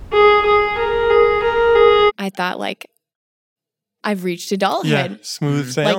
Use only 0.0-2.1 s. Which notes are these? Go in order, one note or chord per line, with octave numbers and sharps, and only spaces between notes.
G#4
G#4
A#4
G#4
A#4
G#4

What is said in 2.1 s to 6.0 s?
I thought like I've reached adulthood. yeah, smooth Mhm. sailing.